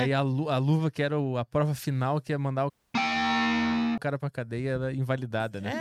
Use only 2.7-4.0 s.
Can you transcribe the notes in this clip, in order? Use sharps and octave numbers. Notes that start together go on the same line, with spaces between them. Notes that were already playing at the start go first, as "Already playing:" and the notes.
A#3 G5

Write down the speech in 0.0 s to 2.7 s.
aí a, lu- a luva que era o- a prova final, que ia mandar o